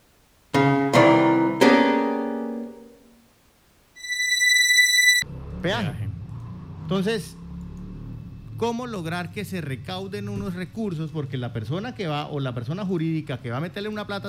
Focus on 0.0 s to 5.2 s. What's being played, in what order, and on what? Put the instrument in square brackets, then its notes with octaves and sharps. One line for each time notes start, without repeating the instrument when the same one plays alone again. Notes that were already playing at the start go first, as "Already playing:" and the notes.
[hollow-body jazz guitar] C#3
C2 D#3 E3 D5
A#3 B3 C#4 D4 G4 G#4
[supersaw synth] B6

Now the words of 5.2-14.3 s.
peaje. Entonces, ¿cómo lograr que se recauden unos recursos? Porque la persona que va, o la persona jurídica que va a meterle una plata